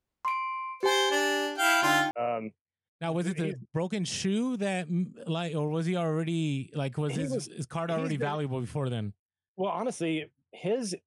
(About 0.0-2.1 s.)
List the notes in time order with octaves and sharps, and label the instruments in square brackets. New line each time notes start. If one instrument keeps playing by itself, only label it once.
[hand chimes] C6 D7
[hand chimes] G4 G#5 [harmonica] C5
[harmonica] D4
E4 F5 G5
[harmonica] D3 F4 [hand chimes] D#4 G5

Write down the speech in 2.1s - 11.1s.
Um, now, was it the broken shoe that, like, or was he already like, was his was, his card already valuable before then? Well, honestly, his